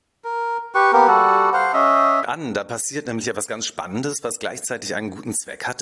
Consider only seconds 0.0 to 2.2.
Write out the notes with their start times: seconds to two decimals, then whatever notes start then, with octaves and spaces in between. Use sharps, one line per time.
0.24 A#4
0.75 G4 B4 C#6
0.93 A#3 B3 G4 A#4
1.08 G3 F#4 A4 F#5
1.53 C5 F5 F#5
1.74 C#4 D#5 E5